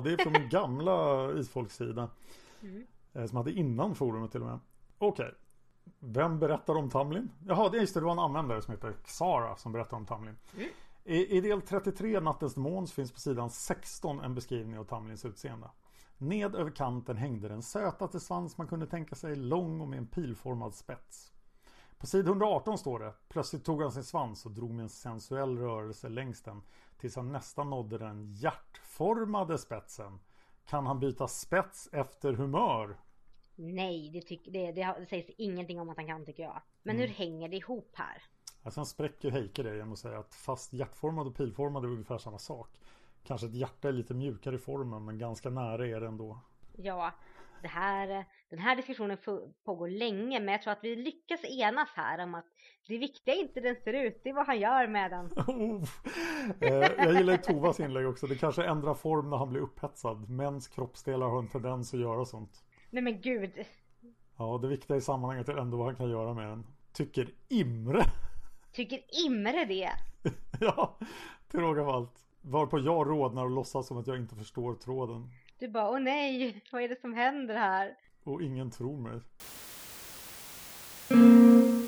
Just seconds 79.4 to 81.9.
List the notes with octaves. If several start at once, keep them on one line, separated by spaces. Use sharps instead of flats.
A#3 C4